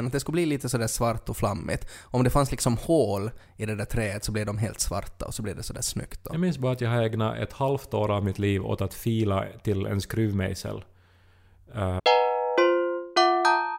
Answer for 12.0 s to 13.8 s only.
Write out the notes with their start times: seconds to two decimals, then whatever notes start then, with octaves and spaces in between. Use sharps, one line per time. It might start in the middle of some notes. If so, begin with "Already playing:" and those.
12.06 B4 D#5 F#5 G#5 A#5
12.58 F4 C5 C6
13.16 F4 E5 F#5 D6
13.45 A5 A#5 D#6 G6